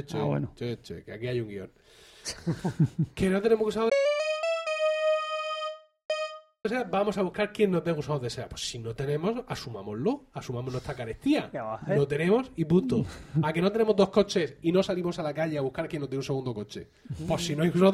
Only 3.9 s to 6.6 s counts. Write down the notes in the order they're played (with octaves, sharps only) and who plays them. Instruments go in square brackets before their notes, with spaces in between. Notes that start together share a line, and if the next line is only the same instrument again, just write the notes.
[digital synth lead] C#5
D5
D#5
E5
D#5
D#5